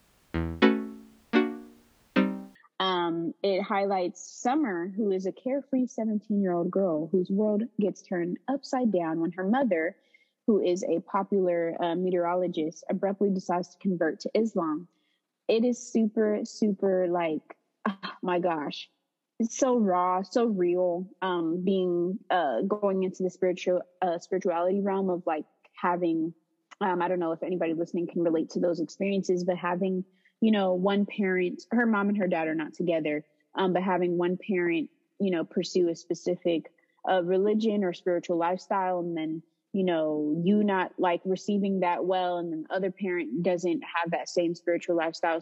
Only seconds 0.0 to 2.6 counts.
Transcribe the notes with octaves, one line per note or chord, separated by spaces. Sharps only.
E2
A3 C#4 F#4 A4 B4
A#3 D4 F#4
G3 C4 D#4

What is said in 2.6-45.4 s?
Um, it highlights Summer, who is a carefree 17 year old girl whose world gets turned upside down when her mother, who is a popular uh, meteorologist, abruptly decides to convert to Islam. It is super, super like, oh my gosh, it's so raw, so real. Um, being uh, going into the spiritual uh, spirituality realm of like having, um, I don't know if anybody listening can relate to those experiences, but having, you know, one parent, her mom and her dad are not together, um, but having one parent, you know, pursue a specific uh, religion or spiritual lifestyle, and then you know, you not like receiving that well, and then the other parent doesn't have that same spiritual lifestyle.